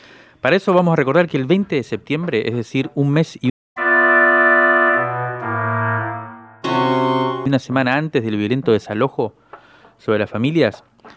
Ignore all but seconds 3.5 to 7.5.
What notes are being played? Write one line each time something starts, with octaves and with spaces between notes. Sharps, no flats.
B3 F4 D5 E5
B2
A2 A#3
C3 C#4 F#4 C6 C#6